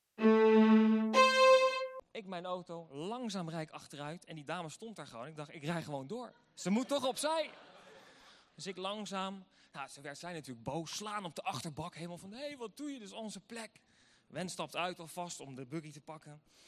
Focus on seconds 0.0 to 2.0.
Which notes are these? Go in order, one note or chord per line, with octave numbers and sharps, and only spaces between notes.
A3
C5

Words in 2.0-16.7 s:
Ik mijn auto, langzaam rijd achteruit. En die dame stond daar gewoon. Ik dacht, ik rij gewoon door. Ze moet toch opzij. Dus ik langzaam, nou, ze werd zij natuurlijk boos, slaan op de achterbak, helemaal van, hé, hey, wat doe je, dus onze plek. Wen stapt uit alvast om de buggy te pakken.